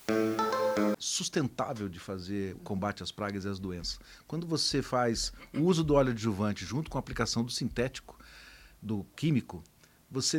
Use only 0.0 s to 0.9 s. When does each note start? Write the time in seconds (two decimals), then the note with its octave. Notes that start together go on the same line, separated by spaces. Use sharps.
0.09 A2
0.39 A4
0.52 C5
0.77 G#2